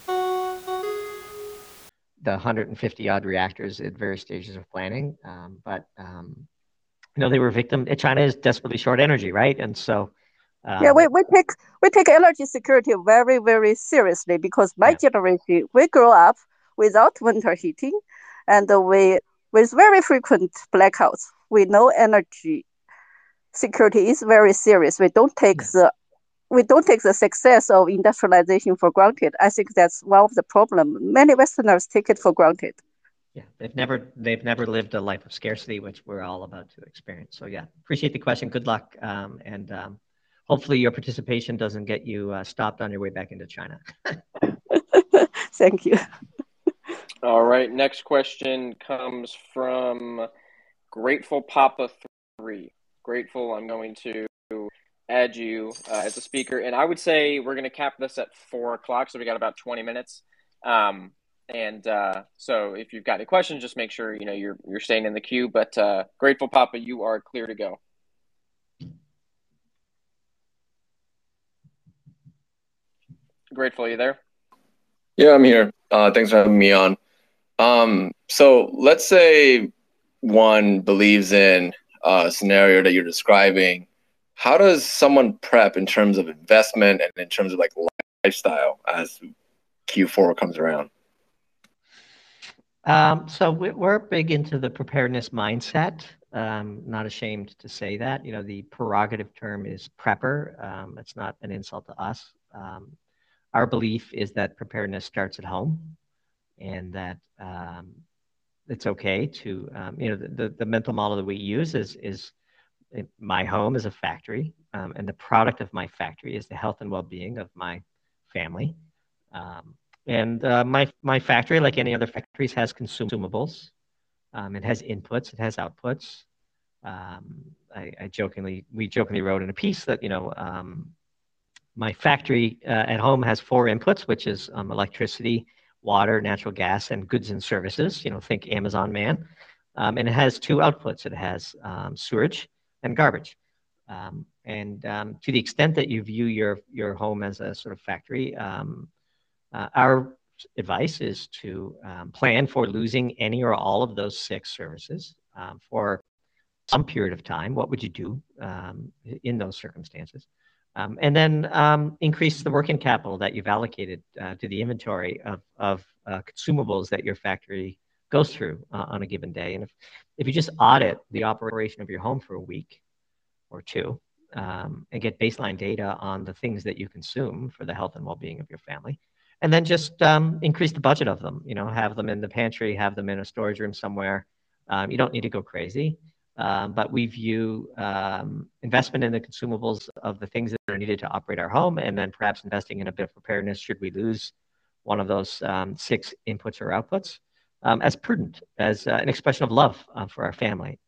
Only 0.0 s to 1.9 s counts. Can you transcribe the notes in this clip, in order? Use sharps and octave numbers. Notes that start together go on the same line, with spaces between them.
F#4
F#4
G#4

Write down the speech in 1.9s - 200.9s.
the 150 odd reactors at various stages of planning, um, but um, you know they were victim. China is desperately short energy, right? And so yeah, we, we take we take energy security very very seriously because my yeah. generation we grew up without winter heating, and we with very frequent blackouts. We know energy security is very serious. We don't take yeah. the we don't take the success of industrialization for granted. I think that's one of the problem. Many Westerners take it for granted. Yeah, they've never they've never lived a life of scarcity, which we're all about to experience. So yeah, appreciate the question. Good luck, um, and um, hopefully your participation doesn't get you uh, stopped on your way back into China. Thank you. All right. Next question comes from Grateful Papa 3. Grateful, I'm going to add you uh, as a speaker. And I would say we're going to cap this at four o'clock. So we got about 20 minutes. Um, and uh, so if you've got any questions, just make sure, you know, you're, you're staying in the queue. But uh, Grateful Papa, you are clear to go. Grateful, are you there? Yeah, I'm here. Uh, thanks for having me on. Um, so let's say one believes in a scenario that you're describing. How does someone prep in terms of investment and in terms of like lifestyle as Q4 comes around? Um, so we're big into the preparedness mindset. Um, not ashamed to say that. You know, the prerogative term is prepper. Um, it's not an insult to us. Um, our belief is that preparedness starts at home and that um, it's okay to, um, you know, the, the, the, mental model that we use is, is my home is a factory um, and the product of my factory is the health and well-being of my family. Um, and uh, my, my factory, like any other factories, has consumables. Um, it has inputs, it has outputs. Um, I, I, jokingly, we jokingly wrote in a piece that, you know, my factory uh, at home has four inputs, which is um, electricity, water, natural gas, and goods and services. You know, think Amazon man. Um, and it has two outputs. It has um, sewage and garbage. Um, and um, to the extent that you view your your home as a sort of factory, um, uh, our advice is to plan for losing any or all of those six services for some period of time. What would you do in those circumstances? Um, and then um, increase the working capital that you've allocated uh, to the inventory of, of uh, consumables that your factory goes through uh, on a given day. And if, if you just audit the operation of your home for a week or two um, and get baseline data on the things that you consume for the health and well-being of your family, and then just um, increase the budget of them, you know, have them in the pantry, have them in a storage room somewhere. Um, you don't need to go crazy. Um, but we view um, investment in the consumables of the things that are needed to operate our home, and then perhaps investing in a bit of preparedness should we lose one of those um, six inputs or outputs um, as prudent, as uh, an expression of love uh, for our family.